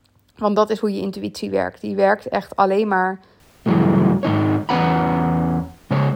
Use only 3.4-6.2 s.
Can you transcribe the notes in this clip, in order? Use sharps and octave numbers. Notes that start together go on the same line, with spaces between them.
C#2 G2 E3 F#3 G#3 A3
G#2 D#3 D#4 C#5
E2 C#4 B4 F#5 A#5 B5
C#3 G#3 C5 C#5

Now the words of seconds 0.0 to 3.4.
Want dat is hoe je intuïtie werkt. Die werkt echt alleen maar